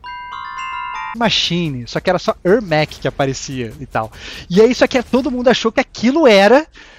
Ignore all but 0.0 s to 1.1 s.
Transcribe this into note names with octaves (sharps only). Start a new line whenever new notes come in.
B5 G6 C7
C6 C#6 D#6 F6
A6
C6 F#6 C7 E7 F7
B5 F6
A5 A#5 D#6 A#6 D7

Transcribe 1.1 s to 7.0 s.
Machine, só que era só Ermac que aparecia e tal. E aí, só que todo mundo achou que aquilo era